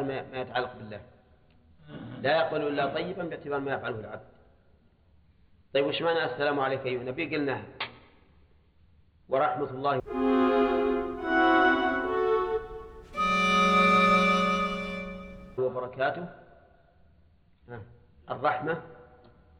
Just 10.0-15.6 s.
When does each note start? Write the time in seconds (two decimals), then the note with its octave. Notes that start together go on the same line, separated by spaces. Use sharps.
10.11 C4 F4 F#4 G#4
11.21 C4 C#4 E4 F#4 F#5
12.04 F#4 A4
13.17 F#3 G#3 D5 D#6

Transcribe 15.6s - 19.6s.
وبركاته. ها. الرحمة